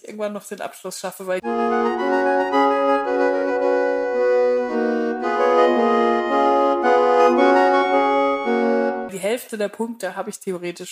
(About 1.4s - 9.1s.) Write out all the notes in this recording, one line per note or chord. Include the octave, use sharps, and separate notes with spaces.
A#3 F4 G#4 G#5
G#5
F#5
A#5
C#4 F#4 B5
A#5
G#5
A#5
C#4 G#4 B5
G#5
G#5
C#4 F#4 B4
B4
A#4
B4
C#4 F#4 B4
B3 F#4
A#3 D#4 F#4
B3 F4 G#4 B4
C#5
D#5
A#3 F4 G#4
C#4 F4 G#4
B3 F4 G#4 F#5
D#6
C#4 F#4 C#6
A#5
C#6
C#4 G#4
A#3 C#4 F#4